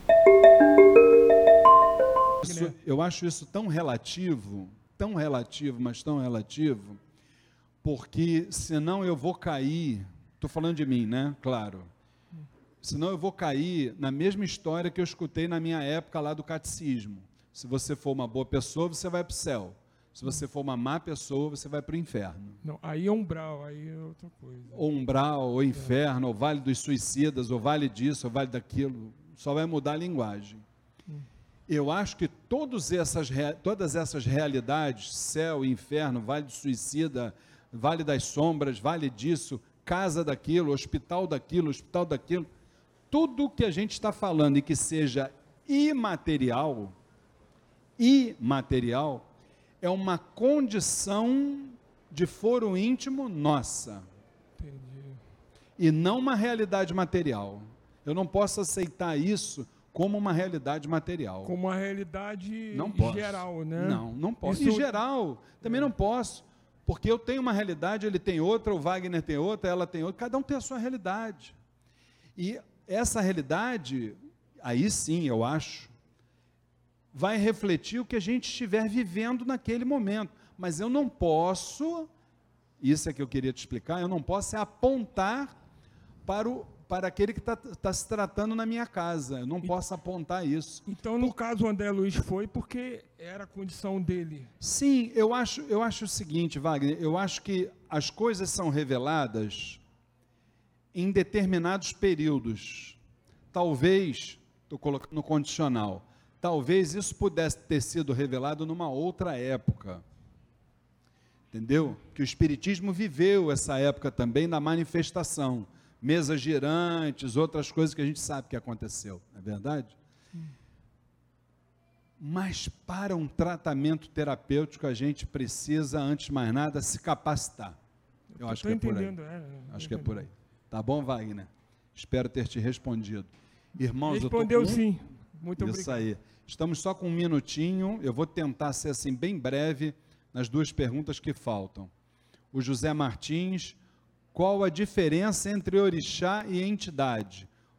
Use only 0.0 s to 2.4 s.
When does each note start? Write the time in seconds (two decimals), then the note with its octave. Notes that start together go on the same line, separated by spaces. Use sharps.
0.09 E5
0.26 G4
0.44 E5
0.60 D4
0.78 G4
0.96 A#4
1.13 A#4
1.30 E5
1.47 E5
1.65 C6
1.82 E5
2.00 C5
2.16 C6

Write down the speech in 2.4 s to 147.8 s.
Isso, eu acho isso tão relativo, tão relativo, mas tão relativo, porque senão eu vou cair, estou falando de mim, né? Claro. Senão eu vou cair na mesma história que eu escutei na minha época lá do catecismo. Se você for uma boa pessoa, você vai para o céu. Se você for uma má pessoa, você vai para o inferno. Não, aí é umbral, aí é outra coisa. Ou umbral, ou inferno, é. ou vale dos suicidas, ou vale disso, ou vale daquilo. Só vai mudar a linguagem. Hum. Eu acho que todas essas, todas essas realidades, céu, inferno, vale do suicida, vale das sombras, vale disso, casa daquilo, hospital daquilo, hospital daquilo, tudo que a gente está falando e que seja imaterial, imaterial, é uma condição de foro íntimo nossa. Entendi. E não uma realidade material. Eu não posso aceitar isso como uma realidade material. Como uma realidade não posso. geral, né? Não, não posso. Isso... Em geral, também é. não posso. Porque eu tenho uma realidade, ele tem outra, o Wagner tem outra, ela tem outra, cada um tem a sua realidade. E essa realidade, aí sim, eu acho, vai refletir o que a gente estiver vivendo naquele momento. Mas eu não posso, isso é que eu queria te explicar, eu não posso é apontar para, o, para aquele que está tá se tratando na minha casa. Eu não posso apontar isso. Então, no Por... caso, o André Luiz foi porque era a condição dele. Sim, eu acho, eu acho o seguinte, Wagner, eu acho que as coisas são reveladas em determinados períodos. Talvez, estou colocando no condicional, talvez isso pudesse ter sido revelado numa outra época. Entendeu? Que o Espiritismo viveu essa época também na manifestação. Mesas girantes, outras coisas que a gente sabe que aconteceu, não é verdade? Mas para um tratamento terapêutico a gente precisa, antes de mais nada, se capacitar. Eu, acho que é por aí. É, acho que é por aí. Tá bom, Wagner? Espero ter te respondido. Irmãos, Respondeu eu tô com... sim. Muito Isso obrigado. aí. Estamos só com um minutinho. Eu vou tentar ser assim bem breve nas duas perguntas que faltam. O José Martins, qual a diferença entre orixá e entidade?